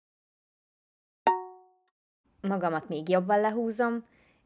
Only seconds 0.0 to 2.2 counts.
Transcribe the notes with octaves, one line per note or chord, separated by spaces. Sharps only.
F#4 A#5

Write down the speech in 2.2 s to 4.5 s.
magamat még jobban lehúzom,